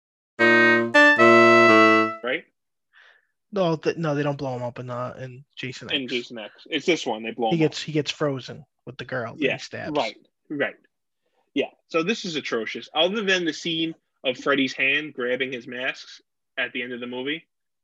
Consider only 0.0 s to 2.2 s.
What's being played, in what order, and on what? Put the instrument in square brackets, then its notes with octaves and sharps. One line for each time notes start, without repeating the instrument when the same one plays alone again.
[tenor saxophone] A#2 [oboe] D#4
[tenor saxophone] D4 [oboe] A5
[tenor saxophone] A#2 [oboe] E5
[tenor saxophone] A2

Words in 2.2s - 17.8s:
right? No, th- no, they don't blow him up in uh, in Jason X. In Jason X, it's this one they blow. He gets up. he gets frozen with the girl. Yeah, he stabs. right, right. Yeah, so this is atrocious. Other than the scene of Freddy's hand grabbing his masks at the end of the movie,